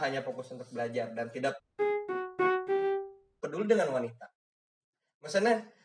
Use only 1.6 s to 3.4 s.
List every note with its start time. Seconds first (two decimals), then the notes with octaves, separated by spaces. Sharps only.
1.80 G#4
2.09 F#4
2.39 F#4
2.69 G4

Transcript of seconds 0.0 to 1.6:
hanya fokus untuk belajar dan tidak